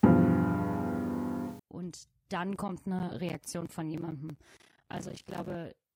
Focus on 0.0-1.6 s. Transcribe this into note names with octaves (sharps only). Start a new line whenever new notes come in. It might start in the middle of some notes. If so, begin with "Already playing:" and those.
E2 G2 B2 F3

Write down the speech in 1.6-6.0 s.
und dann kommt eine Reaktion von jemandem. Also ich glaube,